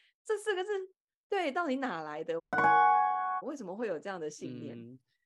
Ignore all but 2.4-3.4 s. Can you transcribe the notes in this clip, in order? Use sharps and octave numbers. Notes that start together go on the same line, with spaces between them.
F#5
C#6
G#5